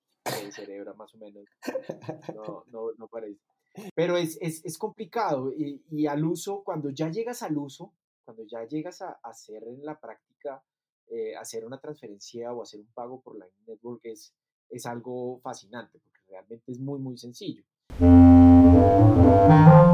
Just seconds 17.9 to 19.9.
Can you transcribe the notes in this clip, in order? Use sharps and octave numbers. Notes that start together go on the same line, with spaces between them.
F2
F2
G2
A2
F2
G2
D#3
F3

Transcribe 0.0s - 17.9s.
se descerebra más o menos. No, no, no parece. Pero es, es, es complicado y, al uso, cuando ya llegas al uso, cuando ya llegas a, hacer en la práctica, eh, hacer una transferencia o hacer un pago por Lightning Network es, es algo fascinante porque realmente es muy, muy sencillo.